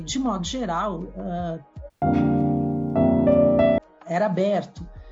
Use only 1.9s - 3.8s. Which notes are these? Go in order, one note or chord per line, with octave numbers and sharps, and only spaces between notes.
F2 D3 G3 A#3 D4 F5
F2 D3 G3 A#3 D4 E5
D5
E5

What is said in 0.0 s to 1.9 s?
de modo geral uh,